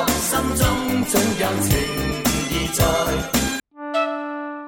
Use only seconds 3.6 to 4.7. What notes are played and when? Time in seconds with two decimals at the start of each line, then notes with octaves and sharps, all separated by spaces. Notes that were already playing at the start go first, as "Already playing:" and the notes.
3.74 D4
3.94 E5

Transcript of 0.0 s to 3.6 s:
心中总有情意在？